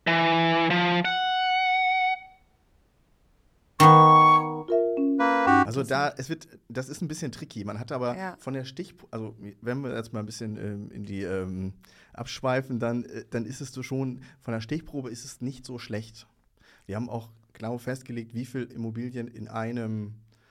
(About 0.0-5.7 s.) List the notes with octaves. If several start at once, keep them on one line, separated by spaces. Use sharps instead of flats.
E3
F3
F#5
D#3 B3 C#6
F4 A#4 E5
C#4
A#3 B4
G2 C#4 D#4 F#4 G4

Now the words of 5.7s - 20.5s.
Also da, es wird, das ist ein bisschen tricky. Man hat aber ja. von der Stich, also wenn wir jetzt mal ein bisschen ähm, in die ähm, abschweifen, dann, äh, dann ist es so schon, von der Stichprobe ist es nicht so schlecht. Wir haben auch genau festgelegt, wie viel Immobilien in einem